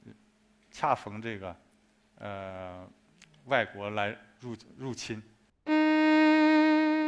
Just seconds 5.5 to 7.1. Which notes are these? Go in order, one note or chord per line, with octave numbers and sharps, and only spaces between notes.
D#4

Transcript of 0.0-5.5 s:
恰逢这个呃外国来入入侵，